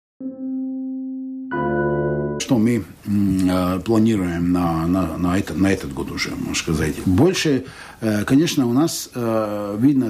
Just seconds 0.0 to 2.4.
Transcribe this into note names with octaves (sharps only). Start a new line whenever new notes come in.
C4
D2 F4 B5 F#6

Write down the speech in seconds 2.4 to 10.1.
что мы э, планируем на, на, на, это, на этот год уже, можно сказать. Больше, э, конечно, у нас э, видно